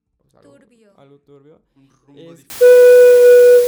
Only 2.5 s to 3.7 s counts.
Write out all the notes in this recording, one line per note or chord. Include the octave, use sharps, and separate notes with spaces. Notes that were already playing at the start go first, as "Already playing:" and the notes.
B4